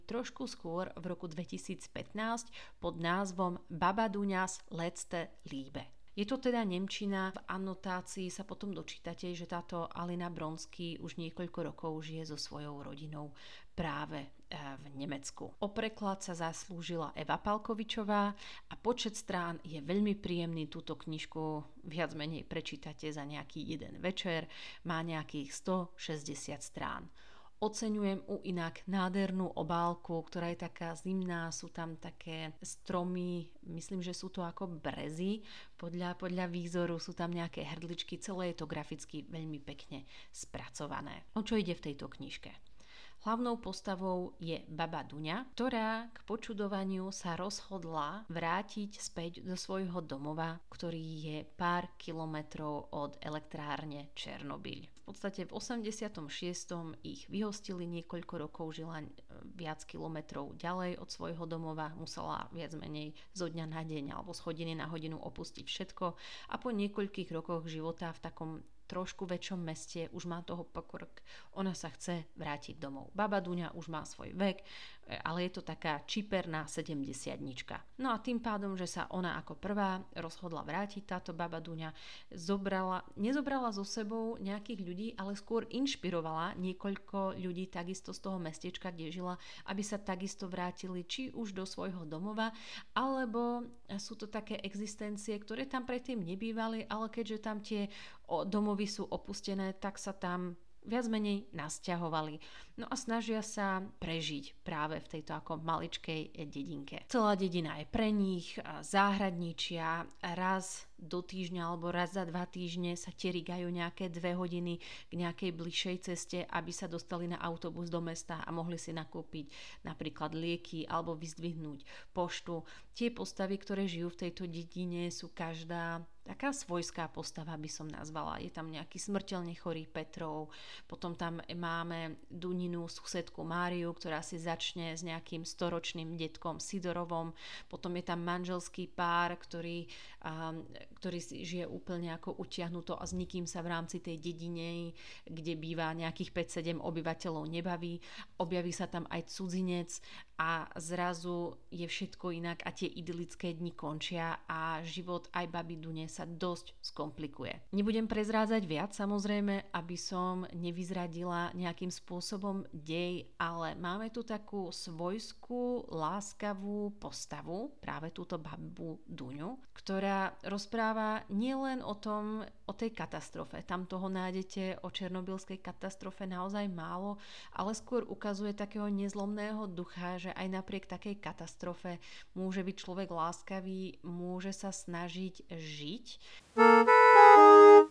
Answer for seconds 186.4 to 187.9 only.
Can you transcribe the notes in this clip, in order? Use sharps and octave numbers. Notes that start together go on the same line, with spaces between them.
A#3 A4
A4 B4
G#4
D#4